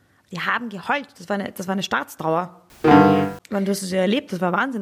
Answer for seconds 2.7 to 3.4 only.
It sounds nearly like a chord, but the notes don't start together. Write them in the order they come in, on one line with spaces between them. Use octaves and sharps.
D#3 D3 G2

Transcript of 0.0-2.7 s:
Die haben geheult. Das war eine, das war eine Staatstrauer.